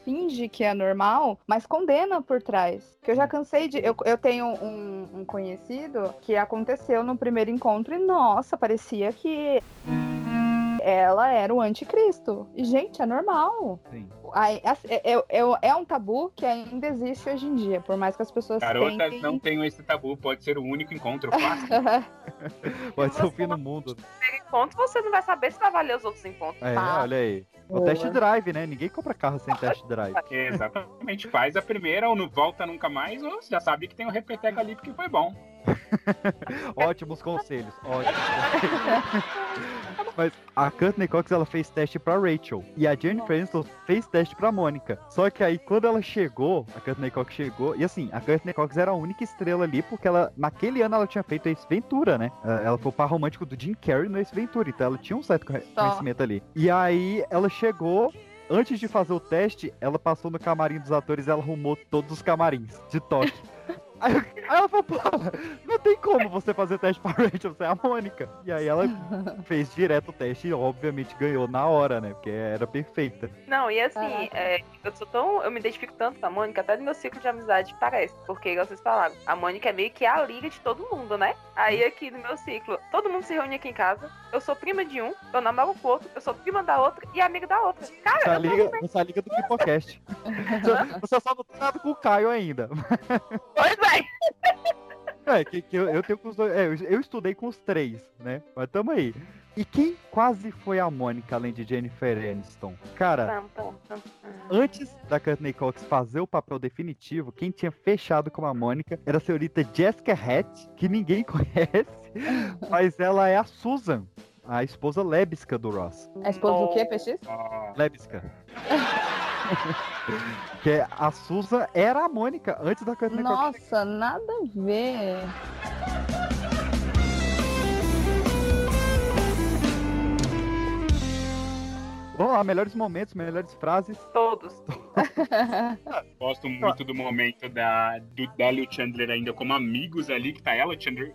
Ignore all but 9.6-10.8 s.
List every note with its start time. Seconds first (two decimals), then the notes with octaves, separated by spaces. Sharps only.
9.85 D#3 B3
10.21 A#3